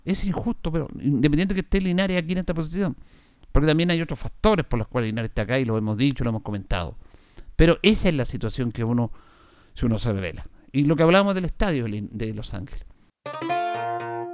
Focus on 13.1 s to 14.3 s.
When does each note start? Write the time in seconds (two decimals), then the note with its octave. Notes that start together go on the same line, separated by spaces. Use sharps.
13.26 D4
13.33 D#4
13.42 E4
13.49 A3 F4
13.74 A#2
14.00 A#2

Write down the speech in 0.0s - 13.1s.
Es injusto, pero independiente que esté Linares aquí en esta posición. Porque también hay otros factores por los cuales Linares está acá y lo hemos dicho, lo hemos comentado. Pero esa es la situación que uno, si uno se revela. Y lo que hablábamos del estadio de Los Ángeles.